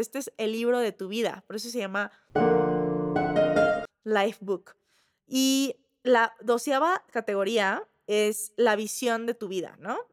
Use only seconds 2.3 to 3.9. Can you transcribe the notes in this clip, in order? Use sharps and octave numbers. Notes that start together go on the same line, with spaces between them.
D3 F3 A#3 E5 F#5
E5 F#5
D#5 F5
D#5 F5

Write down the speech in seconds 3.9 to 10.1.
Life Book. Y la doceava categoría es la visión de tu vida, ¿no?